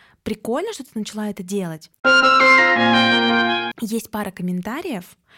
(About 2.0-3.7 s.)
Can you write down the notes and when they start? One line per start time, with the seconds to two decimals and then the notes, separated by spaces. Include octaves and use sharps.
2.04 C4 F6
2.22 C4 E6
2.40 C4 C6
2.58 F4 A#5
2.76 A#2 G#5
2.93 F4 G5
3.11 A#3
3.29 F4
3.46 G#5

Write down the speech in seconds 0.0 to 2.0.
прикольно, что ты начала это делать.